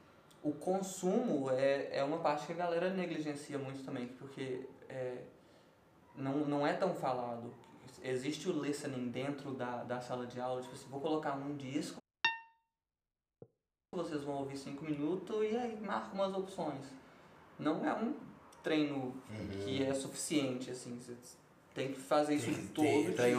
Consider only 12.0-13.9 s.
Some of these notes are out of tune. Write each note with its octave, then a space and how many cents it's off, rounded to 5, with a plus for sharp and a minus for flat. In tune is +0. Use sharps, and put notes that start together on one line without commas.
A#5 -40